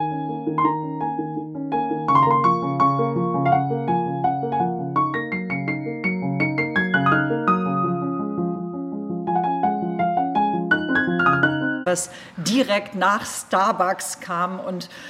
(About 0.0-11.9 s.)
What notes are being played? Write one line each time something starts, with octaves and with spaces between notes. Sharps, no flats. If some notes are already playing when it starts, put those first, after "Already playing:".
Already playing: D#3 G#5
C#4
A#3
D#3
C6
D#3 A#5
C#4
A#3 G#5
D#3
D#3
C#4
A#3 G#5
D#3
C#3 C#6
C6
A#5
A#3 C6
F3 C#6
C#3
C#3 C#6
A#3
F3
C#3
F5
C#3 F#5
A#3
F3 G#5
C#3
C#3 F#5
A#3
G#5
F3 F#5
C#3
D#4 C#6
A#3 A#6
F#3 C7
C#3 C#7
D#4 C7
A#3
F#3 C#7
C#3
D#4 C#7
A#3 C7
F#3 G#6
C#3 F#6
D#6
D#4 F6
A#3
F#3 D#6
C#3
F3
C#4
G#3
F3
F3
C#4
G#3
F3
F3 G#5
F#5
C#4 G#5
G#3 F#5
F3
F3 F5
C#4 F#5
G#3 G#5
F3
D#4 F#6
C4
G#6
F3
F6
C#3 D#6
F6
D#4 F#6
C4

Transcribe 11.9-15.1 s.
was direkt nach Starbucks kam und,